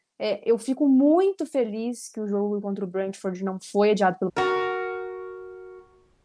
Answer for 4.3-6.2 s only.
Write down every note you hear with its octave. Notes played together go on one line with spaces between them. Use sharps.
F#4 A#4